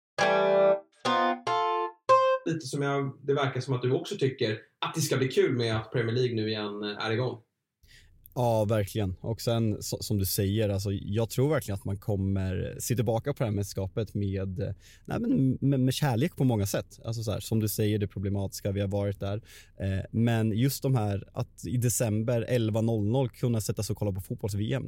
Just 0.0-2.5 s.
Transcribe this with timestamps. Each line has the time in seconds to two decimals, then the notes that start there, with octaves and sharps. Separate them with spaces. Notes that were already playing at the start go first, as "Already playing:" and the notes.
0.18 E3 G3 A3
1.05 B3 C4 D#4 F4
1.47 F4 A4
2.09 C5